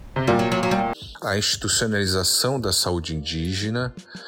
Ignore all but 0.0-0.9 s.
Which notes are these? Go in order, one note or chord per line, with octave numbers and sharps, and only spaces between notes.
C3
A#2 G3
F#3
F#3
F#3
G3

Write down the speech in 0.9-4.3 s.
a institucionalização da saúde indígena,